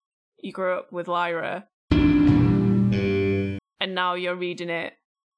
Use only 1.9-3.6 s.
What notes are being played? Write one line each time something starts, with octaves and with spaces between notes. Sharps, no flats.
A1 F2 A2 D4
A#2 E3 G3
G2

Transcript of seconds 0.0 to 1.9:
You grew up with Lyra,